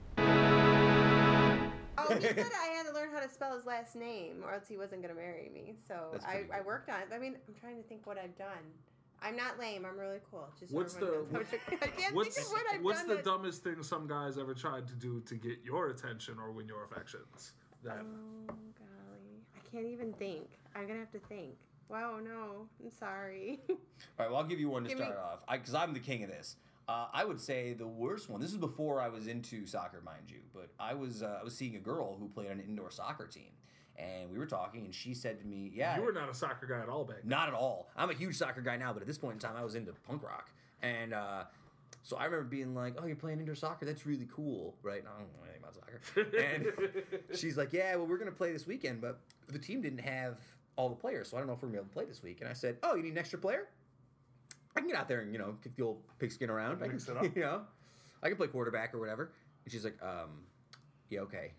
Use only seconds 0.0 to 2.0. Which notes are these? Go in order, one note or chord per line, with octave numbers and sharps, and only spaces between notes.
G#2 C#3 G#3 A3 B3 E4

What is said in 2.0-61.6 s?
Oh, he said I had to learn how to spell his last name, or else he wasn't going to marry me. So I, pretty I worked on it. I mean, I'm trying to think what I've done. I'm not lame. I'm really cool. Just What's the- knows. I can't think of what I've what's done. the that- dumbest thing some guys ever tried to do to get your attention or win your affections? That Oh golly, I can't even think. I'm gonna have to think. Wow, no, I'm sorry. All right, well, I'll give you one to Give start me- off because I'm the king of this. Uh, I would say the worst one. This is before I was into soccer, mind you, but I was uh, I was seeing a girl who played on an indoor soccer team, and we were talking, and she said to me, "Yeah, you were not a soccer guy at all back then. Not at all. I'm a huge soccer guy now, but at this point in time, I was into punk rock, and uh, so I remember being like, "Oh, you're playing indoor soccer? That's really cool, right?" No, I don't know anything about soccer. And she's like, "Yeah, well, we're gonna play this weekend, but the team didn't have all the players, so I don't know if we're gonna be able to play this week." And I said, "Oh, you need an extra player? I can get out there and you know kick the old pigskin around. I can, you know, I can play quarterback or whatever." And she's like, um, yeah, okay.